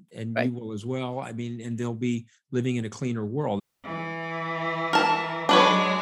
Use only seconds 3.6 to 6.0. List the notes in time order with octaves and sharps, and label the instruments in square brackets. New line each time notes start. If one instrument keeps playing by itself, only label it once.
[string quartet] E3
[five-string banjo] A#4 A5
[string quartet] F#3 G#3 [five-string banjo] D4 B4 C#5